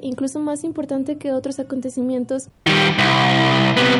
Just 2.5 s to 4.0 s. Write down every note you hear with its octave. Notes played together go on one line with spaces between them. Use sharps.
D#3 G3
C2
C3 B3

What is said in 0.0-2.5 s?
incluso más importante que otros acontecimientos